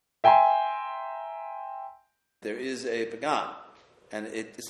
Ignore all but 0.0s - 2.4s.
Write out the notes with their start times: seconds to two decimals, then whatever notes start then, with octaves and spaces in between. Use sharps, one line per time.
0.24 E5 G5 G#5 A#5 C6